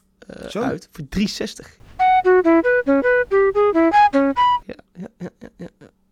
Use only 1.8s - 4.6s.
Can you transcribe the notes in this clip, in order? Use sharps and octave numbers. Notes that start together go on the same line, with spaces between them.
F#5
F#4
E4
B4
C#4
B4
G4
G#4
E4
G#5
C#4
B5